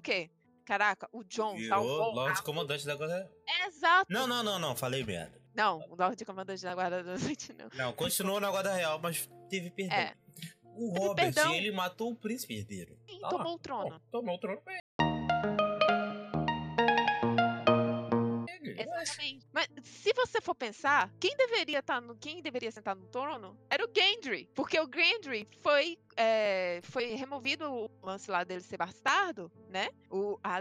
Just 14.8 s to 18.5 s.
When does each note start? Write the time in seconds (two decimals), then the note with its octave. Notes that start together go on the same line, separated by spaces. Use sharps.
14.99 D#2 A#5
15.29 F5
15.43 G#3
15.59 D#5
15.81 D#5
15.88 G#3 F5
16.34 D#2
16.48 A#5
16.78 A#3 A#5
16.88 G#5
16.98 A#5
17.08 G#5
17.23 A#2
17.38 F5
17.67 A#2 D#5
18.12 A#2